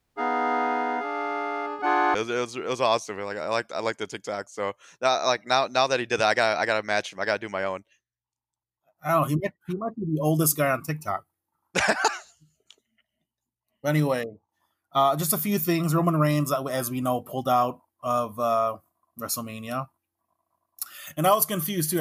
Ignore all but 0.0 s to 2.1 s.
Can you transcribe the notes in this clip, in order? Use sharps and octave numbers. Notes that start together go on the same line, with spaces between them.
B3 D#4 G#4 F5
D4 G#4
D4 F4 G#4 F#5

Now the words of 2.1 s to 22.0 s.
It was, it was it was awesome. Like I liked I liked the TikTok. So that, like now now that he did that, I got I got to match him. I got to do my own. I don't know. He might, he might be the oldest guy on TikTok. but anyway, uh, just a few things. Roman Reigns, uh, as we know, pulled out of uh, WrestleMania. And I was confused too.